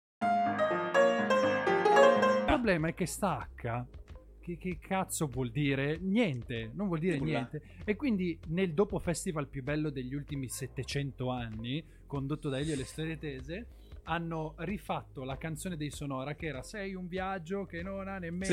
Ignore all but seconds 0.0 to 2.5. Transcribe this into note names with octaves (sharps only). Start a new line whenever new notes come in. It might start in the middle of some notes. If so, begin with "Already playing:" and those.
G#2 F5
G#1
D#5
F3
A#3 C#5
G#2
C5
G#1
F3 G4
G#4
A#3 C#5
C5
G#2
C5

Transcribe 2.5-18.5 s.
problema è che sta H, che, che cazzo vuol dire? Niente, non vuol dire Nulla. niente. E quindi nel dopo festival più bello degli ultimi 700 anni, condotto da Elio e le storie tese, hanno rifatto la canzone dei Sonora che era Sei un viaggio che non ha nemmeno...